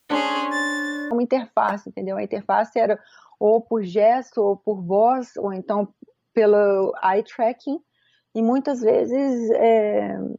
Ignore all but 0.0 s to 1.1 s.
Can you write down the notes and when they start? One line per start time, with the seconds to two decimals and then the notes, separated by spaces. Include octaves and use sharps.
0.10 C#4 D4 G#4 C5 C#5
0.51 A6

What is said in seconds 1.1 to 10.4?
uma interface, entendeu? A interface era ou por gesto, ou por voz, ou então pelo eye tracking, e muitas vezes é,